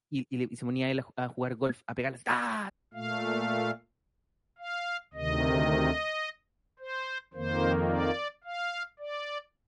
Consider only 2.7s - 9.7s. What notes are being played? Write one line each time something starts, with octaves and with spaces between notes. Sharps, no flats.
A#2 A3 F5
F5
D2 C3 D#3 D#5
C5
F2 D#3 A#3 C5
D5
F5
D5